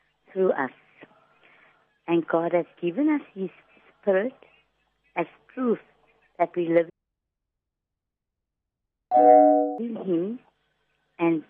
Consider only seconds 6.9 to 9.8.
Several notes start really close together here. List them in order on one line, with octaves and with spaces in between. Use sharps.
F#5 D#5 D4 B4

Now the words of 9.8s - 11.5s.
in Him and